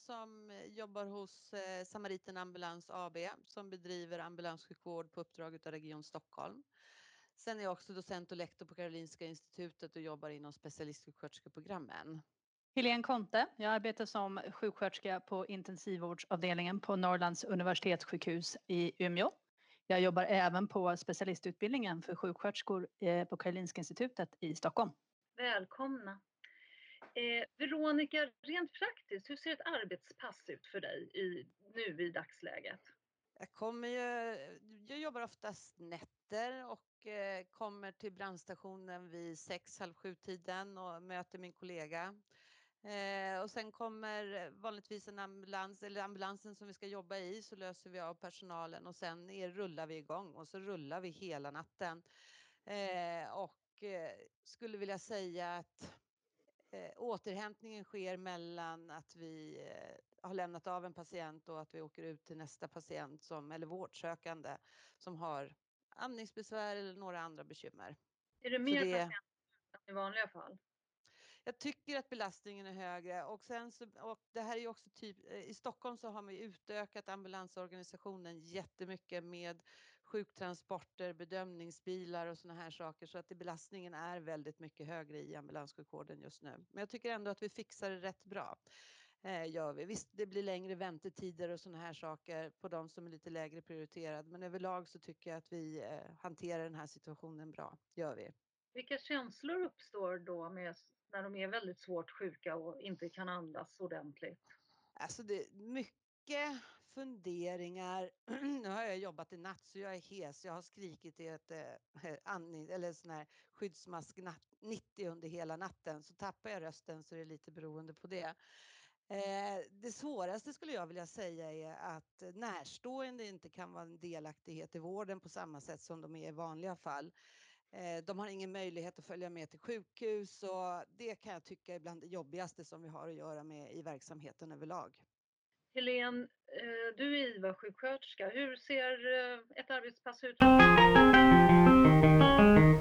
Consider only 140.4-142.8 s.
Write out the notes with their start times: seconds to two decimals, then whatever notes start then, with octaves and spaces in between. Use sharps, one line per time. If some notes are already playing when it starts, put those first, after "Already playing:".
140.42 C4
140.59 F3 G#4 G#5
140.77 F3 A#4 A#5
140.95 C4 G#4 G#5
141.13 C4 G4 G5
141.31 F3
141.49 F3
141.66 C4
141.85 D#3
142.03 D#3
142.21 C#4
142.39 G#3
142.56 D#3